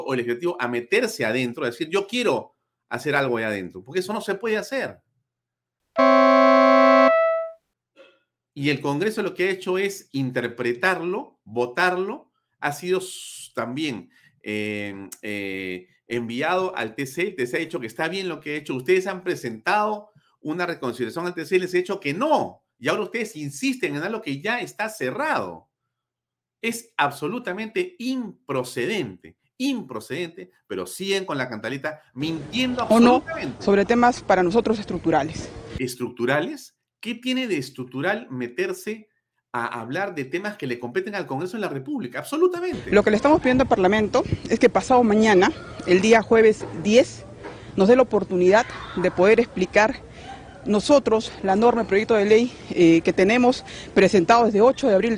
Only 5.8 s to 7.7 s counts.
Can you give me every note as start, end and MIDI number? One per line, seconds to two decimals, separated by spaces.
5.99 7.08 60
5.99 7.08 73
5.99 7.52 76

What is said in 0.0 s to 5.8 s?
o el Ejecutivo a meterse adentro, a decir, yo quiero hacer algo adentro, porque eso no se puede hacer.